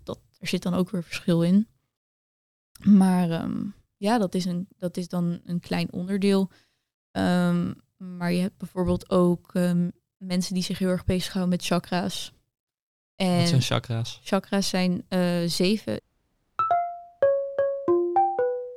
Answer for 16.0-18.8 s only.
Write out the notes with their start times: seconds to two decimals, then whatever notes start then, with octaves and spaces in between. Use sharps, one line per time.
16.59 E6
16.71 F5
17.22 C#5
17.59 C#5
17.88 F4
18.16 G5
18.39 B4